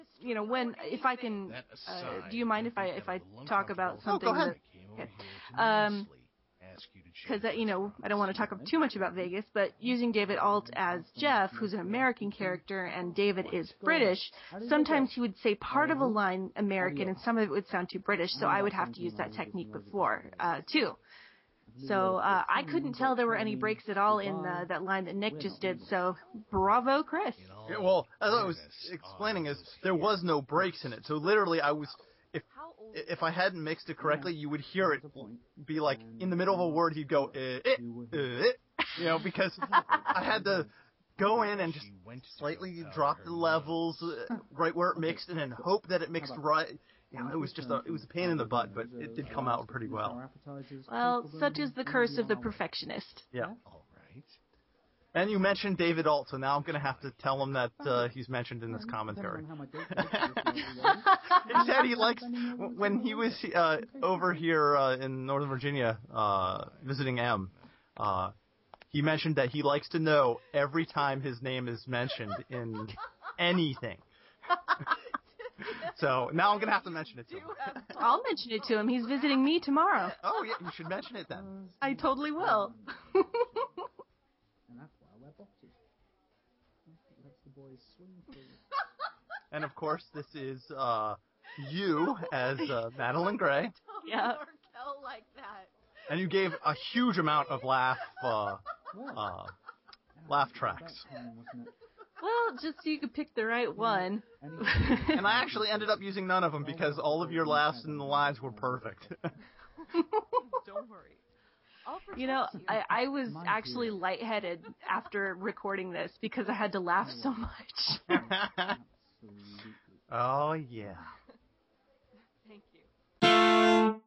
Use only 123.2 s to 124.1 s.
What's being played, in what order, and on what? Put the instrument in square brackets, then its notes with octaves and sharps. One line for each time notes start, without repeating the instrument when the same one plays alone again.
[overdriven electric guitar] A3 [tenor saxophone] F4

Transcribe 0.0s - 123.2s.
you know, when if I can, uh, do you mind if I if I was a little talk about something Oh, go ahead. that I Okay. Um, ask you to because change you know I don't want to talk too much about Vegas, but using David Alt as Jeff, who's an American character, and David is British. Sometimes he would say part of a line American, and some of it would sound too British. So I would have to use that technique before uh, too. So uh, I couldn't tell there were any breaks at all in uh, that line that Nick just did. So bravo, Chris. Yeah, well, as I was explaining, on is there was no breaks in it. So literally, I was if if I hadn't mixed it correctly, you would hear it be like in the middle of a word, he'd go eh, eh, eh, eh, you know, because I had to go in and just She went to slightly drop the levels uh, right where it mixed, and then hope that it mixed right. You know, it was just a it was a pain in the butt, but it did come out pretty well. Well, such is the curse of the perfectionist. Yeah. All right. And you mentioned David Alt, so now I'm gonna have to tell him that uh, he's mentioned in this commentary. he said he likes when he was uh, over here uh, in Northern Virginia uh, visiting M. uh, he mentioned that he likes to know every time his name is mentioned in anything. so now I'm gonna have to mention it to him. I'll mention it to him. He's visiting me tomorrow. Oh yeah, you should mention it then. I totally will. And that's why I wear boxes. It lets the boys swing free. And of course, this is uh, you as uh, Madeline Gray, yeah. Raquel like that. and you gave a huge amount of laugh uh, uh, laugh tracks. about time, wasn't it? Well, just so you could pick the right one. And I actually ended up using none of them because all of your laughs and the lines were perfect. Don't worry. I'll You know, I, I was actually dear. lightheaded after recording this because I had to laugh oh. so much. Oh yeah, Thank you.